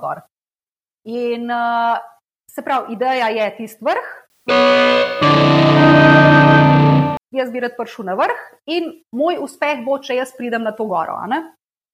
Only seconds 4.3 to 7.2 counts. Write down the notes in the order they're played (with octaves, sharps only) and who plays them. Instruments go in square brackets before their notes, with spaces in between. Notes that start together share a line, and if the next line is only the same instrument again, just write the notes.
[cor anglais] B3 [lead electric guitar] B4 C#5
[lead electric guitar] F2 D3 [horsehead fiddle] E4 D#5 [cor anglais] D5
[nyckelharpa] D4 [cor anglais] D#4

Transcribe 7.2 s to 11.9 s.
jaz bi rad prišel na vrh in moj uspeh bo, če jaz pridem na to goro.